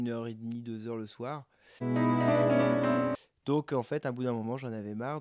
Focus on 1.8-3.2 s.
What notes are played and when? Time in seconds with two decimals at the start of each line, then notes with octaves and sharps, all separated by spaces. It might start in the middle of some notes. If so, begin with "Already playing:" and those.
Already playing: B2 G#3 B3 E4
1.96 D#4
2.20 D#4
2.28 D4
2.50 C#4
2.59 D4
2.83 C4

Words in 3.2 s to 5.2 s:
Donc en fait, à bout d'un moment, j'en avais marre.